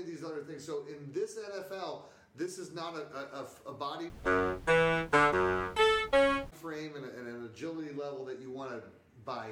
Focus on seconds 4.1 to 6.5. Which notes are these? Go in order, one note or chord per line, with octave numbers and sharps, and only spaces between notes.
F#2
E3
D3
F#2
A4
C#4